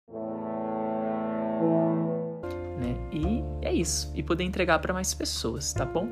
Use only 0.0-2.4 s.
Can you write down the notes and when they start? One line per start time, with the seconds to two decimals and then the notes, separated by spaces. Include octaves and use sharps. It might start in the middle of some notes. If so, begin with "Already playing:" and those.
0.11 E2 A2 A3
1.60 E3